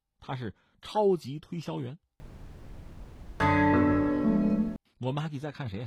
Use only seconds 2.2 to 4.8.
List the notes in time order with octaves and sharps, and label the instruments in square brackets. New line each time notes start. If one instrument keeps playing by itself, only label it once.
[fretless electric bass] F#2 [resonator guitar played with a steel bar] D3 C#4 [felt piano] A5 D#6 G#6
[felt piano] B2 E6
[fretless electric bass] F3 G#3 [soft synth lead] A3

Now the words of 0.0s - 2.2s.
他是超级推销员。